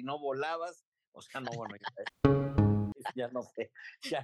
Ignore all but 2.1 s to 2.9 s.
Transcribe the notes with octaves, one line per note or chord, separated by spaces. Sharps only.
C#3
G#2